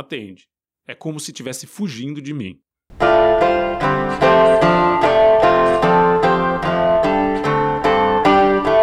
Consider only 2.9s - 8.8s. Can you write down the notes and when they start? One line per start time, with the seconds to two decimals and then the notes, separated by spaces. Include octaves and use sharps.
3.00 A2 A3 F4 D5
3.41 G3 F4 C5
3.81 D3 G3 C4
4.21 F3 A3 C4 G4 C5
4.61 F2 F3 D4
5.01 C3 A3 F4 D5
5.42 F2 C3 A3 C4 F4
5.82 F3 C4 A4 D5
6.23 F3 C4 G4 C5
6.62 F2 F3 A3
7.03 G3 D4 A4
7.44 D3 A3 C4
7.84 G2 G3 C4 A4
8.25 G3 D4 G4 D5
8.65 A2 A3